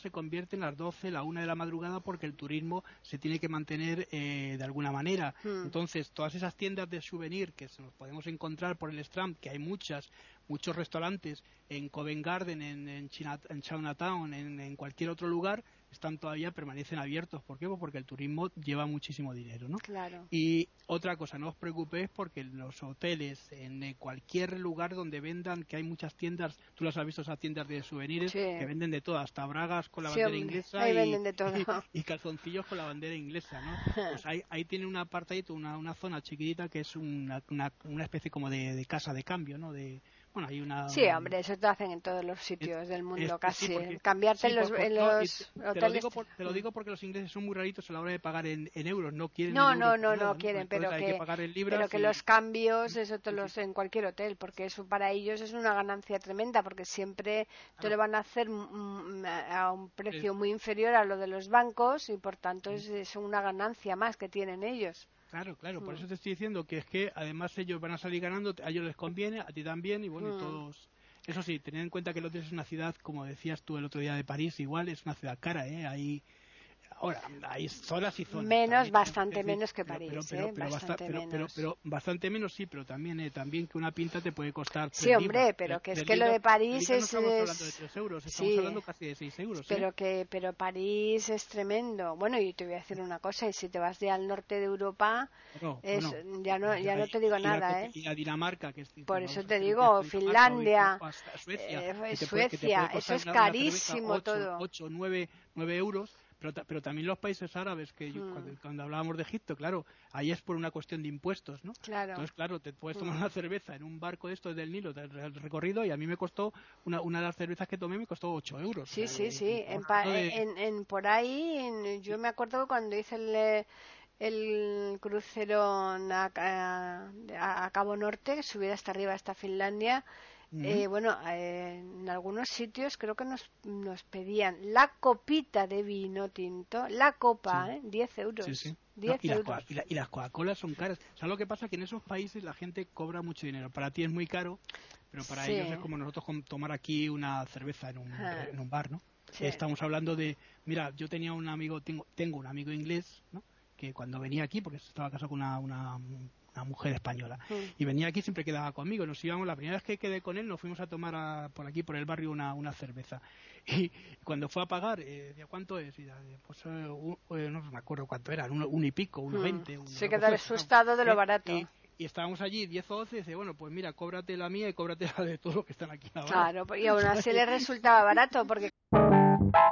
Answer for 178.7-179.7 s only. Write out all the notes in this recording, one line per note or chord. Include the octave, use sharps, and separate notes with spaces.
C2 D#3 A3 G#4 D5 D#5
D3 G3 G5 A5
D2 G2
E5 G#5 A5 B5 C6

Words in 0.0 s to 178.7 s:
se convierten a las 12, la 1 de la madrugada porque el turismo se tiene que mantener eh, de alguna manera. Hmm. Entonces, todas esas tiendas de souvenir que nos podemos encontrar por el Strand, que hay muchas, muchos restaurantes en Covent Garden, en, en, Chinatown, en, en cualquier otro lugar, están todavía permanecen abiertos. ¿Por qué? Pues porque el turismo lleva muchísimo dinero, ¿no? Claro. Y otra cosa, no os preocupéis porque los hoteles, en cualquier lugar donde vendan, que hay muchas tiendas, tú las has visto esas tiendas de souvenirs que venden de todo, hasta bragas con la bandera inglesa y, calzoncillos con la bandera inglesa, ¿no? Pues ahí, ahí tiene un apartadito, una, una zona chiquitita que es una, una, especie como de, de casa de cambio, ¿no? De, bueno, hay una... Sí, hombre, eso te hacen en todos los sitios del mundo casi. Cambiarte en los, hoteles... Te lo, digo te lo, digo porque los ingleses son muy raritos a la hora de pagar en, euros, no quieren... No, no, no, no, quieren, pero que, pero que los cambios, eso te los en cualquier hotel, porque eso para ellos es una ganancia tremenda, porque siempre te lo van a hacer a un precio muy inferior a lo de los bancos y por tanto es, es una ganancia más que tienen ellos. Claro, claro, por mm. eso te estoy diciendo que es que además ellos van a salir ganando, a ellos les conviene, a ti también, y bueno, y mm. todos. Eso sí, tener en cuenta que Londres es una ciudad, como decías tú el otro día de París, igual es una ciudad cara, ¿eh? Ahí Ahora, hay zonas y zonas. Menos, bastante menos que París. Pero, ¿eh? bastante menos. Pero, bastante menos sí, pero también, eh, también que una pinta te puede costar. Sí, hombre, pero que es que lo de París es. No estamos hablando de 3 euros, estamos hablando casi de 6 euros. Pero, ¿eh? que, pero París es tremendo. Bueno, y te voy a decir una cosa, y si te vas de al norte de Europa, es, ya, no, ya no te digo nada, ¿eh? Y a Dinamarca, que es. Por eso te digo, Finlandia, Suecia, Suecia eso es carísimo todo. 8, 9, 9 euros pero, pero también los países árabes, que hmm. cuando, hablábamos de Egipto, claro, ahí es por una cuestión de impuestos, ¿no? Claro. Entonces, claro, te puedes tomar hmm. una cerveza en un barco de estos del Nilo, del recorrido, y a mí me costó, una, una de las cervezas que tomé me costó 8 euros. Sí, sí, sí. En, en, por ahí, yo me acuerdo cuando hice el el crucero a, a, Cabo Norte, subir hasta arriba hasta Finlandia, eh, bueno, eh, en algunos sitios creo que nos, nos pedían la copita de vino tinto, la copa, ¿eh? 10 euros. y, las Coca-Cola son caras. ¿Sabes lo que pasa? Que en esos países la gente cobra mucho dinero. Para ti es muy caro, pero para ellos es como nosotros tomar aquí una cerveza en un, en un bar, ¿no? Estamos hablando de, mira, yo tenía un amigo, tengo, tengo un amigo inglés, ¿no? Que cuando venía aquí, porque estaba casado con una, una una mujer española. Mm. Y venía aquí, siempre quedaba conmigo. Nos íbamos, la primera vez que quedé con él, nos fuimos a tomar por aquí, por el barrio, una, una cerveza. Y cuando fue a pagar, eh, decía, ¿cuánto es? Y, pues eh, eh, no me acuerdo cuánto era, uno, y pico, uno mm. veinte. Se queda asustado de lo barato y estábamos allí 10 o 12 y dice, bueno, pues mira, cóbrate la mía y cóbrate la de todos los que están aquí ahora. Claro, y aún así les resultaba barato, porque